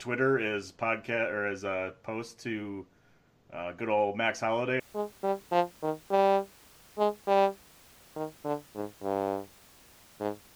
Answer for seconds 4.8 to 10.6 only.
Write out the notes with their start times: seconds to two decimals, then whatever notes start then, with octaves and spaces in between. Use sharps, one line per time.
4.94 G#3
5.23 G3
5.52 F3
5.82 D#3
6.11 G3
6.98 G#3
7.28 G3
8.16 D#3
8.45 D3
8.75 G#2
9.03 G2
10.20 G#2